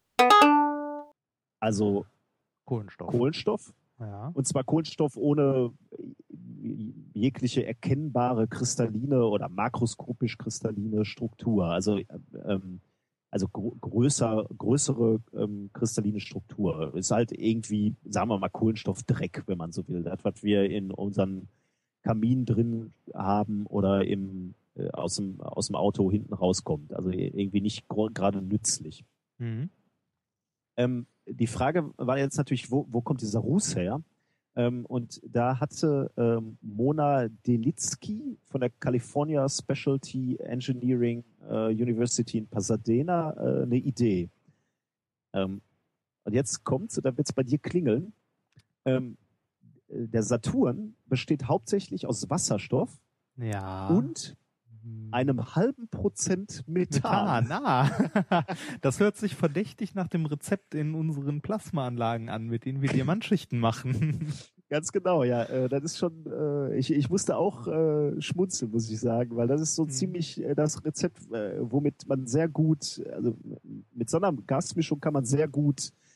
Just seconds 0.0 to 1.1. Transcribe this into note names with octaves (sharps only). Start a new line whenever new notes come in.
B3
G#4
D4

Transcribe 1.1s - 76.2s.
Also Kohlenstoff. Kohlenstoff. Ja. Und zwar Kohlenstoff ohne jegliche erkennbare kristalline oder makroskopisch kristalline Struktur. Also, ähm, also gro größer, größere ähm, kristalline Struktur. Ist halt irgendwie, sagen wir mal, Kohlenstoffdreck, wenn man so will. Das, was wir in unseren Kamin drin haben oder im, äh, aus, dem, aus dem Auto hinten rauskommt. Also irgendwie nicht gerade nützlich. Mhm. Ähm, die Frage war jetzt natürlich, wo, wo kommt dieser Ruß her? Ähm, und da hatte ähm, Mona Delitzky von der California Specialty Engineering äh, University in Pasadena äh, eine Idee. Ähm, und jetzt kommt's, da wird's bei dir klingeln. Ähm, äh, der Saturn besteht hauptsächlich aus Wasserstoff Ja. und einem halben Prozent Methan. Methan, ah. Das hört sich verdächtig nach dem Rezept in unseren Plasmaanlagen an, mit denen wir Diamantschichten machen. Ganz genau, ja. Äh, das ist schon, äh, ich, ich musste auch äh, schmunzeln, muss ich sagen, weil das ist so Mhm. ziemlich äh, das Rezept, äh, womit man sehr gut, also mit so einer Gasmischung kann man sehr gut